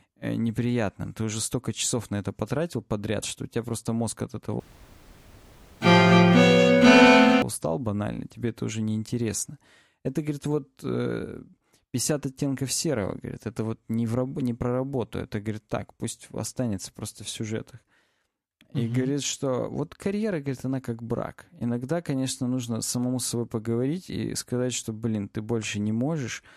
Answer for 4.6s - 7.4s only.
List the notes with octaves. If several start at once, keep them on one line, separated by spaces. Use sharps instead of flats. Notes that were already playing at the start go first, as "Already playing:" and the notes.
A2 F3 G4
B3 C#5
A3 B3 C4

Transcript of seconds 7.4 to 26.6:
устал банально, тебе это уже не интересно. Это, говорит, вот э, 50 оттенков серого, говорит, это вот не, в раб... не про работу, это, говорит, так, пусть останется просто в сюжетах. И угу. говорит, что вот карьера, говорит, она как брак. Иногда, конечно, нужно самому с собой поговорить и сказать, что, блин, ты больше не можешь,